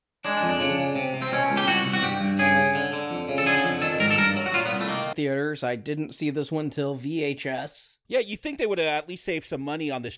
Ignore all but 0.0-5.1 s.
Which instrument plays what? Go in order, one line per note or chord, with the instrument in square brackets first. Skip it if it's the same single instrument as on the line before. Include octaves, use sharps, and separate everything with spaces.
[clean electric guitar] G#3 D4
D4
F2
D4
C#3
C#3
C3
C3
C4
B2 C#4
C#2
G4
C2 F#4
C2
F#4
G2 G4
G2
C#3 G#4
C#3
D3
D3
F2
C#3
A4
D3 G#4
F2
D#3 A4
G#2 A#4
A4
G2 A#4
F#3
F#4
A#2 F4
B3
C2
A3
D#3 A#3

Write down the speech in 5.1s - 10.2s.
theaters. I didn't see this one till VHS. Yeah, you think they would have at least saved some money on this